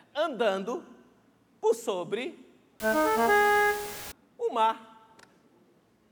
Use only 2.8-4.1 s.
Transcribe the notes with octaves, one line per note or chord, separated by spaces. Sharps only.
A3
D#4
A4
A#3
G#4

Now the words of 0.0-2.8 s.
Andando por sobre